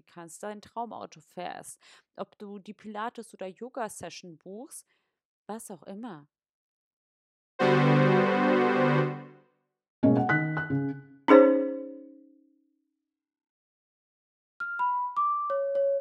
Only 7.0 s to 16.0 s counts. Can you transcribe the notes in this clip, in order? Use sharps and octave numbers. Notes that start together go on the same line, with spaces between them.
D3 G3 B3 F#4 C5
B2 G#3 A#3 C#4 G#4
F#5
D#3 F#6 B6
F#6
C#3
C#4 D#4 G#4 C5 C#5
F6
B5
D6
C#5
C#5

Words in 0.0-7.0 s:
kannst, dein Traumauto fährst, ob du die Pilates- oder Yoga-Session buchst, was auch immer.